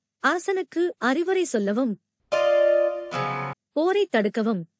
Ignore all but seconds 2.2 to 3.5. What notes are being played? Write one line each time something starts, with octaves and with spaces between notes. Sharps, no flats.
F4 D5 D#5 F5
C#3 F3 F#3 B3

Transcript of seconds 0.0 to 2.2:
அரசனுக்கு அறிவுரை சொல்லவும்